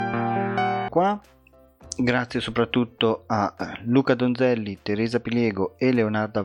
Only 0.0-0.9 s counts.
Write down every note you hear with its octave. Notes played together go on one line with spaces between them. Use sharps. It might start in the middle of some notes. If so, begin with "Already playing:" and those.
Already playing: A#2 G3 G5
A#2
G3
G3 F#5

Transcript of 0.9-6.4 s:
qua. Grazie soprattutto a Luca Donzelli, Teresa Piliego e Leonardo